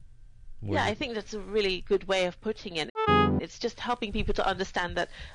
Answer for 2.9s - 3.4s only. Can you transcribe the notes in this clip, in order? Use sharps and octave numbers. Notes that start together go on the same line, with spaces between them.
A4
F2 D3 G3 B3 G#4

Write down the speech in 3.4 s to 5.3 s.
It's just helping people to understand that